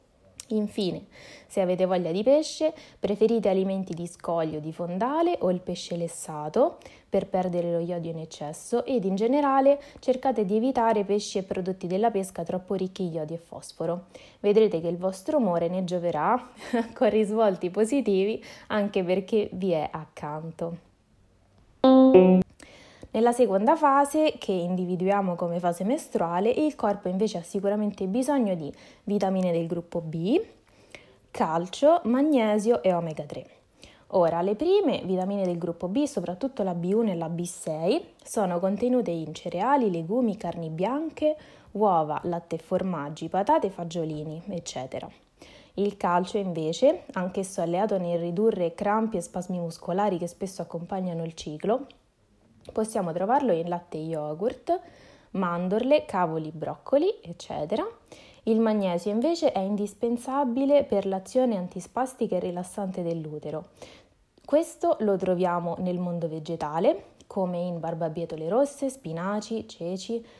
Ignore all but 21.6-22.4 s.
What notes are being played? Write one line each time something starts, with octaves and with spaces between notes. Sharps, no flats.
C4
F#3